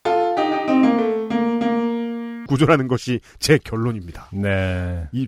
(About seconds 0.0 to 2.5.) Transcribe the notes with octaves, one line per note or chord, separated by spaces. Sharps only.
F4 A4
D#4 G4
D#4 G4
C4 D#4
A#3
A3
A#3
A#3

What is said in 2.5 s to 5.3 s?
구조라는 것이 제 결론입니다. 네. 이